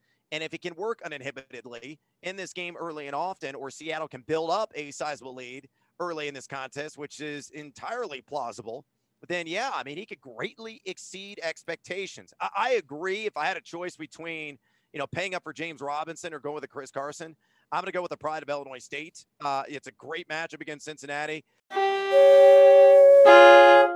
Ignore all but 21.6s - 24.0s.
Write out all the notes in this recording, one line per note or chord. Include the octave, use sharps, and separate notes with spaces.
G4
C#5
F4 G#4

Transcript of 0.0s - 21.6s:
And if he can work uninhibitedly in this game early and often, or Seattle can build up a sizable lead early in this contest, which is entirely plausible, then yeah, I mean, he could greatly exceed expectations. I, I agree. If I had a choice between, you know, paying up for James Robinson or going with a Chris Carson, I'm going to go with the pride of Illinois State. Uh, it's a great matchup against Cincinnati.